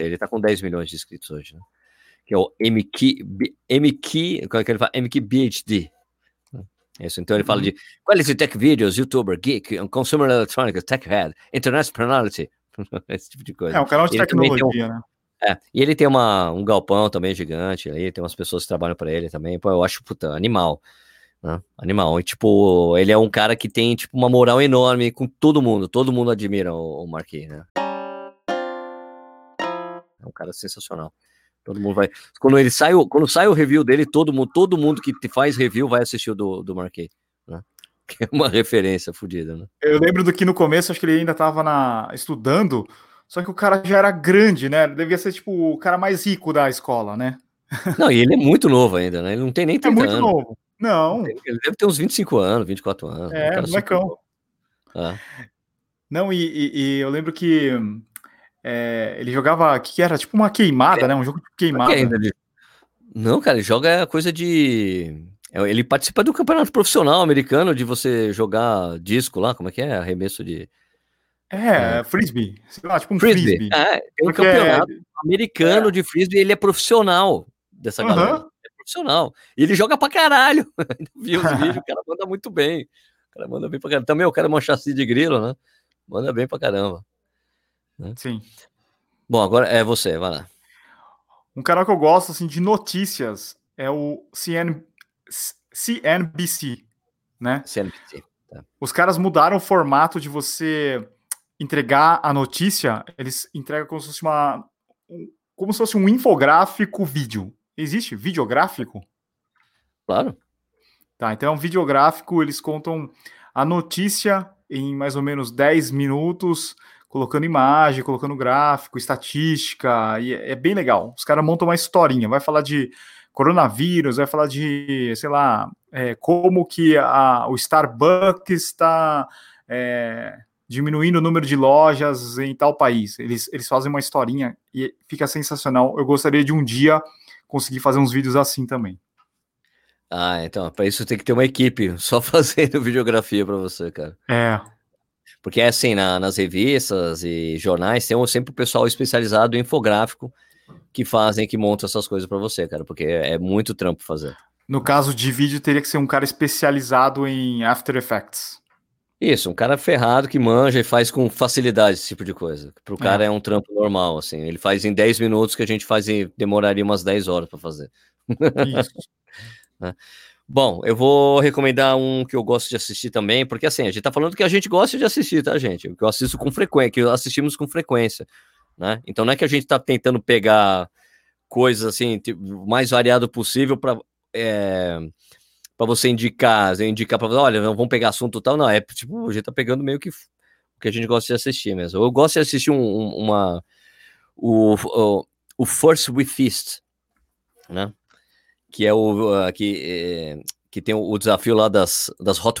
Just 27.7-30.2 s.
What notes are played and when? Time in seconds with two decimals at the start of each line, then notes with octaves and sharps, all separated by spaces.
27.76 G3 C#4 A#5
28.48 C4 D4 F4
29.59 F3 E4 A#5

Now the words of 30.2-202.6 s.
É um cara sensacional. Todo mundo vai. Quando ele sai, o- quando sai o review dele, todo mundo, todo mundo que faz review vai assistir o do, do Marquis, né? Que é uma referência fodida, né? Eu lembro do que no começo, acho que ele ainda estava na... estudando, só que o cara já era grande, né? Devia ser, tipo, o cara mais rico da escola, né? Não, e ele é muito novo ainda, né? Ele não tem nem É 30 muito anos. novo. Não, Ele deve ter uns 25 anos, 24 anos. É, um super molecão. É. não, e, e- e eu lembro que é, ele jogava, que era tipo uma queimada, né? Um jogo de queimada. Não, cara, ele joga coisa de. é, Ele participa do campeonato profissional americano de você jogar disco lá, como é que é? Arremesso de. É, frisbee. Sei lá, tipo um Frisbee. frisbee. É, tem um Porque é- campeonato americano de frisbee, ele é profissional dessa Aham. galera. É profissional. E ele joga pra caralho. Vi os vídeos, o cara manda muito bem. O cara manda bem pra caramba. Também o cara é um chassi de grilo, né? Manda bem pra caramba. Sim. Bom, agora é você, vai lá. Um canal que eu gosto, assim, de notícias é o CN... CNBC, né? CNBC. Os caras mudaram o formato de você entregar a notícia, eles entregam como se fosse uma... um- como se fosse um infográfico vídeo. Existe videográfico? Claro. Tá, então é um videográfico, eles contam a notícia em mais ou menos 10 minutos, colocando imagem, colocando gráfico, estatística, e é é bem legal. Os caras montam uma historinha, vai falar de coronavírus, vai falar de, sei lá, é, como que a- o Starbucks está é, diminuindo o número de lojas em tal país. Eles, eles fazem uma historinha e fica sensacional. Eu gostaria de um dia conseguir fazer uns vídeos assim também. Ah, então, para isso tem que ter uma equipe só fazendo videografia para você, cara. É, Porque é assim, na- nas revistas e jornais tem sempre o pessoal especializado em infográfico que fazem, que montam essas coisas para você, cara, porque é, é muito trampo fazer. No caso de vídeo, teria que ser um cara especializado em After Effects. Isso, um cara ferrado que manja e faz com facilidade esse tipo de coisa. Pro cara é, um trampo normal, assim. Ele faz em 10 minutos que a gente faz em, demoraria umas 10 horas para fazer. Isso. Bom, eu vou recomendar um que eu gosto de assistir também, porque assim, a gente tá falando que a gente gosta de assistir, tá, gente? Que eu assisto com frequência, que assistimos com frequência, né? Então não é que a gente tá tentando pegar coisas assim, tipo, mais variado possível para é, para você indicar, indicar para olha, vamos pegar assunto tal, não, é tipo, a gente tá pegando meio que o que a gente gosta de assistir mesmo. Eu gosto de assistir um, um- uma o, o, o First We Feast, né? Que é o uh, que, eh, que tem o, o desafio lá das, das hot